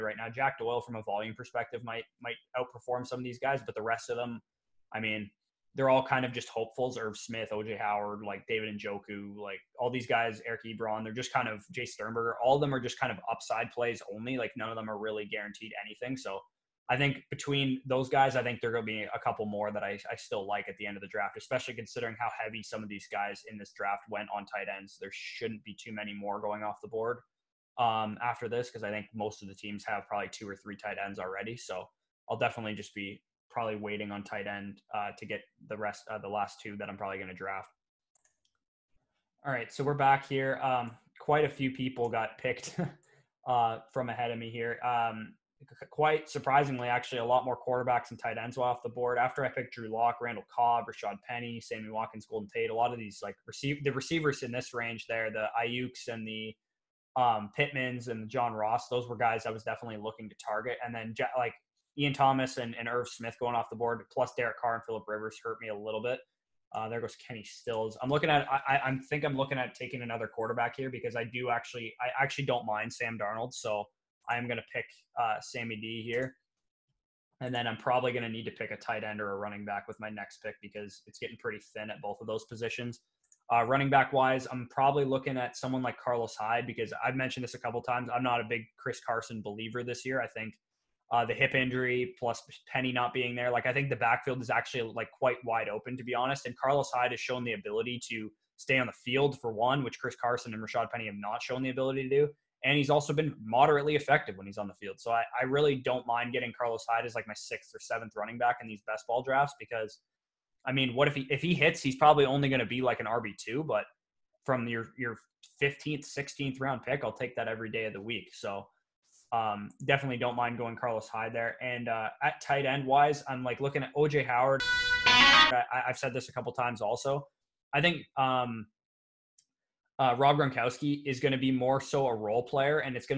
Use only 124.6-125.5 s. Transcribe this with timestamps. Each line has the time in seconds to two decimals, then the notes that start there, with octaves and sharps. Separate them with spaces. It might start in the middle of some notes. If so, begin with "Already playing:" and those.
Already playing: B4
125.07 B3
125.20 C#4
125.33 D#4